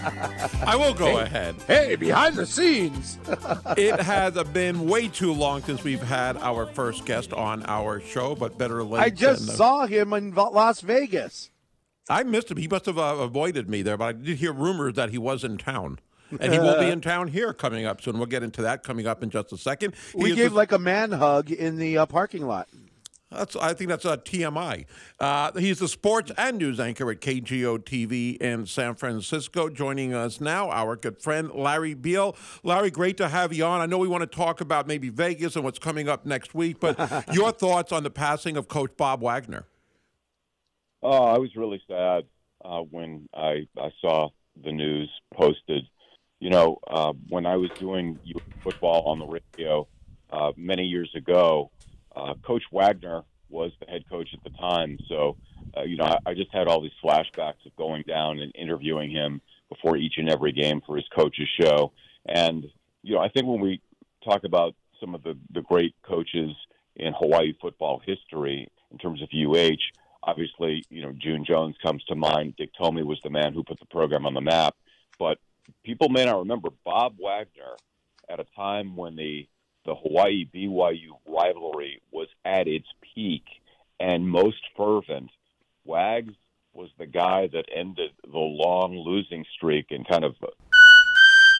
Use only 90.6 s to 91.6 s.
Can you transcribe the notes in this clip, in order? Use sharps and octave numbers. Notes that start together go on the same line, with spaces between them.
F#6
G6